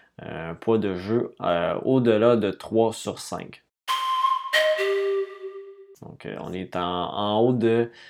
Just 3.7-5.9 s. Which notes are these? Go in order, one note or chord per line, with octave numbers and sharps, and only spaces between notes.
C6
D#5
G4